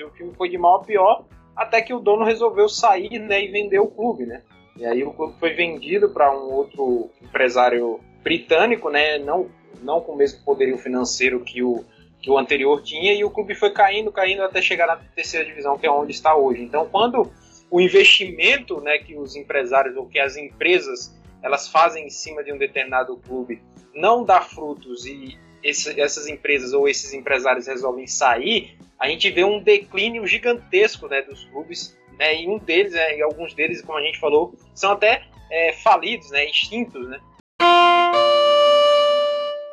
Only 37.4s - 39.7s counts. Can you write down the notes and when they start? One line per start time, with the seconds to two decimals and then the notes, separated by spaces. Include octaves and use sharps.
37.60 F4
38.14 D5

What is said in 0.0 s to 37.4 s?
o filme foi de mal a pior, até que o dono resolveu sair, né, e vender o clube, né. E aí o clube foi vendido para um outro empresário britânico, né, não, não com o mesmo poderio financeiro que o, que o anterior tinha, e o clube foi caindo, caindo até chegar na terceira divisão, que é onde está hoje. Então, quando o investimento, né, que os empresários ou que as empresas elas fazem em cima de um determinado clube não dá frutos e esse, essas empresas ou esses empresários resolvem sair, a gente vê um declínio gigantesco né, dos clubes, né, e um deles, né, e alguns deles, como a gente falou, são até é, falidos, né, extintos, né?